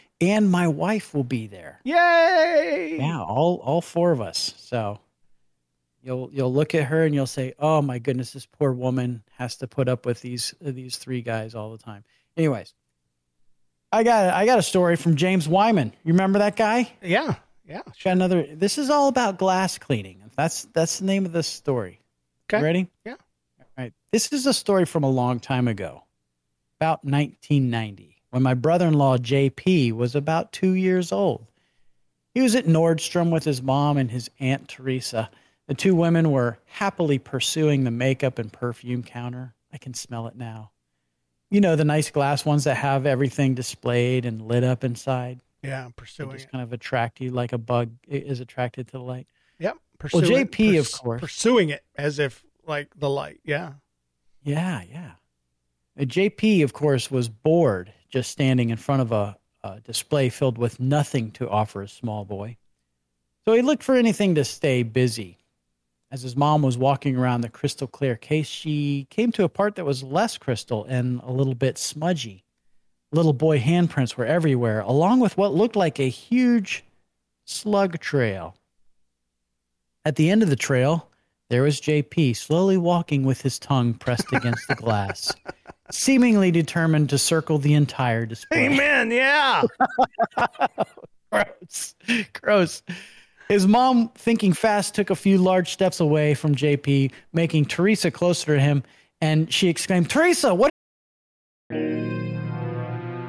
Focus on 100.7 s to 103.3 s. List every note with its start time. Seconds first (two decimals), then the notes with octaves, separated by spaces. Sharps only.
101.70 A#2 D#3 F#3 C5 D#7
102.25 B2 F3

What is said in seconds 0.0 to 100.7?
and my wife will be there. Yay! Yeah, all all four of us. So you'll you'll look at her and you'll say, "Oh my goodness, this poor woman has to put up with these these three guys all the time." Anyways, I got I got a story from James Wyman. You remember that guy? Yeah. Yeah. Got another. This is all about glass cleaning. That's that's the name of this story. Okay. You ready? Yeah. All right. This is a story from a long time ago, about 1990, when my brother-in-law JP was about two years old. He was at Nordstrom with his mom and his aunt Teresa. The two women were happily pursuing the makeup and perfume counter. I can smell it now. You know, the nice glass ones that have everything displayed and lit up inside. Yeah. They Pursuing just it. kind of attract you like a bug is attracted to the light. Yep. Pursuing well, JP, of course. Pursuing it as if like the light. Yeah. Yeah, yeah. Uh, JP, of course, was bored just standing in front of a, a display filled with nothing to offer a small boy. So he looked for anything to stay busy. As his mom was walking around the crystal clear case, she came to a part that was less crystal and a little bit smudgy. Little boy handprints were everywhere, along with what looked like a huge slug trail. At the end of the trail, there was JP slowly walking with his tongue pressed against the glass, seemingly determined to circle the entire display. Amen. Yeah. Gross. Gross. His mom, thinking fast, took a few large steps away from JP, making Teresa closer to him, and she exclaimed, Teresa, what